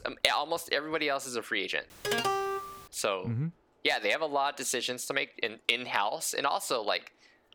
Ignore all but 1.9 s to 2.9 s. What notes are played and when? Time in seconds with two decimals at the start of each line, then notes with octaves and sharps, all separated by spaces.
2.05 G#4
2.11 A#3
2.18 A#4
2.25 G4